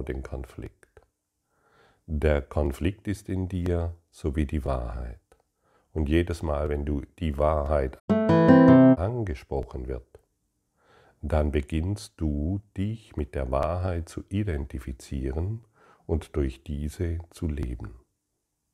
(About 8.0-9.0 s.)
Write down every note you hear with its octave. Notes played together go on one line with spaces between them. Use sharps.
A3
E3
C4
C3